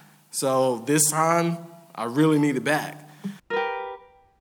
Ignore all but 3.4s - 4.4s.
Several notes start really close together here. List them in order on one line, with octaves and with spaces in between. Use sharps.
A#4 B4 G4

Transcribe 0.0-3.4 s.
So this time, I really need it back.